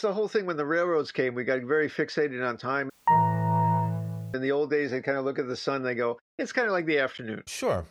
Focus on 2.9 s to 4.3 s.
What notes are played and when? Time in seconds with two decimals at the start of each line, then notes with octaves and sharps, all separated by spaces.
3.07 A2 E3 A#5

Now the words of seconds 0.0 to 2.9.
The whole thing when the railroads came, we got very fixated on time.